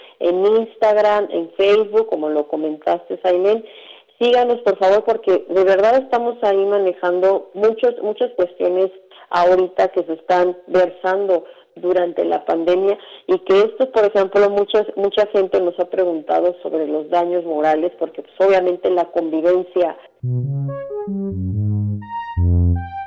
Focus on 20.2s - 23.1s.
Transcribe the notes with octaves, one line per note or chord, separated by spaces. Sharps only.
B2
C#3
C#5
G#4
G3
F#2
G#2
A#5
F2
G5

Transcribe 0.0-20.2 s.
en Instagram, en Facebook, como lo comentaste, Aileen. Síganos por favor porque de verdad estamos ahí manejando muchos muchas cuestiones ahorita que se están versando durante la pandemia y que esto, por ejemplo, muchas mucha gente nos ha preguntado sobre los daños morales porque pues, obviamente la convivencia